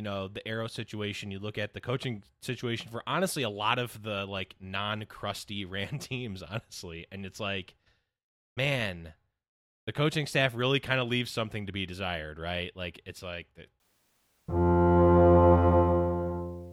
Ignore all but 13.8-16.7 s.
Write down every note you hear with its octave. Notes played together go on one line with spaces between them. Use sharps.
F2 F3